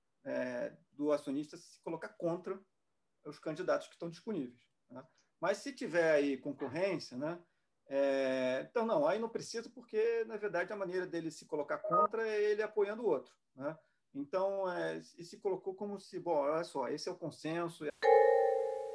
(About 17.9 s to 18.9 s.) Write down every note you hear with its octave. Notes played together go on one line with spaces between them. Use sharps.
A4 A#4 C5 C#5 G5 G#5